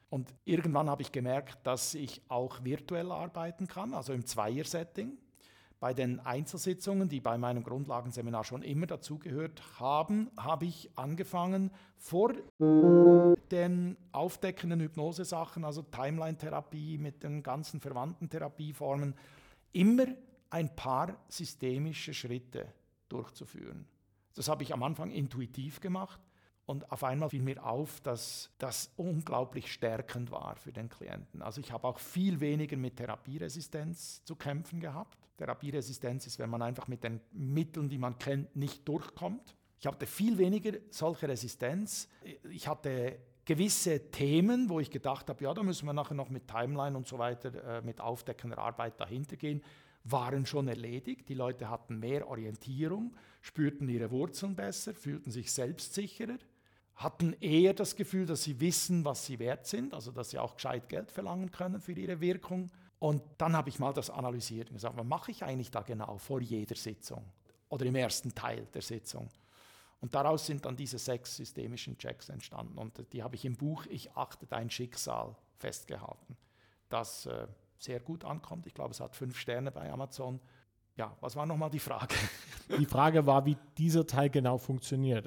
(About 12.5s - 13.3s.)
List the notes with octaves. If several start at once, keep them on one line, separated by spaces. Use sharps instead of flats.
D#3
F3
F3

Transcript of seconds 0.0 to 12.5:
Und irgendwann habe ich gemerkt, dass ich auch virtuell arbeiten kann, also im Zweier-Setting. Bei den Einzelsitzungen, die bei meinem Grundlagenseminar schon immer dazugehört haben, habe ich angefangen, vor